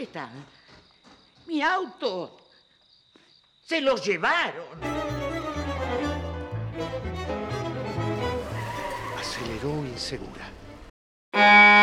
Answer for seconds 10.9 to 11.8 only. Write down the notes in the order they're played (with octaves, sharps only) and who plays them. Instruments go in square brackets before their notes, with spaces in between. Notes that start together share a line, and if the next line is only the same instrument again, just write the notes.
[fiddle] G#3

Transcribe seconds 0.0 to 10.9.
está? Mi auto. Se lo llevaron. Aceleró insegura.